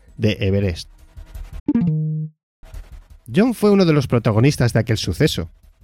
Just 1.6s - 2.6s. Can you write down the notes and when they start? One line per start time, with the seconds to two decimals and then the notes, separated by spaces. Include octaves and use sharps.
1.68 D4
1.75 A#3
1.81 F3
1.87 D#3